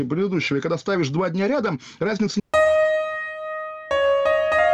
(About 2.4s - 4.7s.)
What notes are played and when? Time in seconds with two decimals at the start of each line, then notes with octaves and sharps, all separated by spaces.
2.54 D#5
3.91 C#5
4.25 D#5
4.52 D#5
4.58 F5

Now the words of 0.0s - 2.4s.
предыдущего. И когда ставишь два дня рядом, разницы